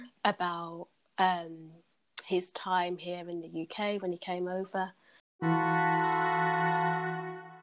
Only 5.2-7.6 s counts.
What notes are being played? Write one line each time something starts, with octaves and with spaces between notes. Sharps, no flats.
E3 F4 F#4 A4 B5